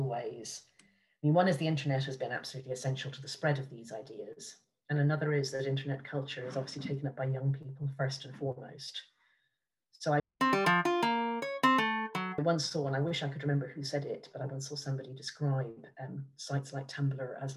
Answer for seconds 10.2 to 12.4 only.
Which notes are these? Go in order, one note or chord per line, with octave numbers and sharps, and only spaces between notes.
C4
G3
F3
F4
A#3
C#5
C4
A3
F#3